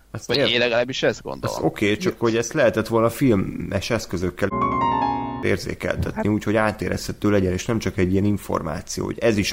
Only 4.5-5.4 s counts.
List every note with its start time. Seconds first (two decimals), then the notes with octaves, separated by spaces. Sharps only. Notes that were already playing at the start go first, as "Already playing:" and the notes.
Already playing: B1 B2 G#3 C#4 C6
4.61 C#6
4.72 C6
4.81 A#5
4.91 A5
5.02 G#5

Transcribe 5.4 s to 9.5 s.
érzékeltetni, hát... úgy, hogy átérezhető legyen, és nem csak egy ilyen információ, hogy ez is